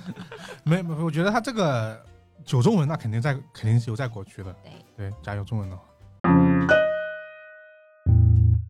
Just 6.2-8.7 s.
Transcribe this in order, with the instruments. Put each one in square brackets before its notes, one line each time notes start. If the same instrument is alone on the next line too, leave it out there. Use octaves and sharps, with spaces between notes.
[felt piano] F2 C#3
D#5 F#6
[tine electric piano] E2 A2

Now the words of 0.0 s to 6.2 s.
没没，我觉得他这个有中文，那肯定在肯定是有在国区的。对，对，加油中文的话，